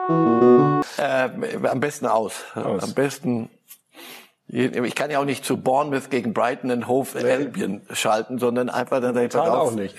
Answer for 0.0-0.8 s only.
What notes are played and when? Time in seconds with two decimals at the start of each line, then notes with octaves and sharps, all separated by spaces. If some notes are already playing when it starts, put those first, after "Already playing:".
Already playing: F#4
0.09 E3
0.26 A#2
0.41 B2
0.58 D3